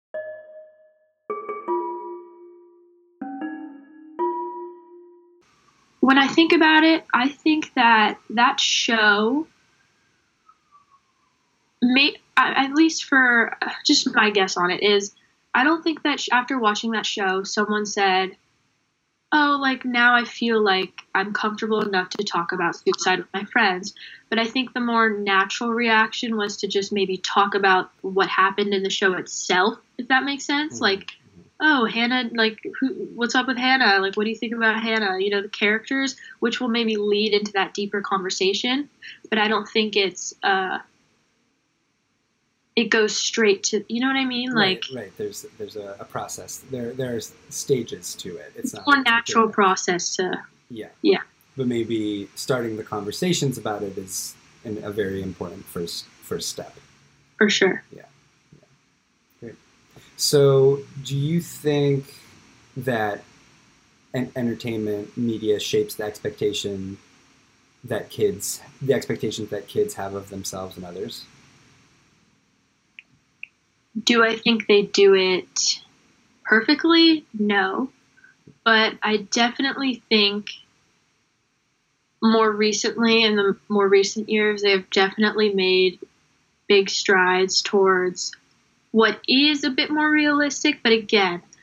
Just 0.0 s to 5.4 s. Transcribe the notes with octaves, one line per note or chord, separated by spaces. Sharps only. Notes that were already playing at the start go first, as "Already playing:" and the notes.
D#5
G#4
G#4
F4
C#4
D#4
F4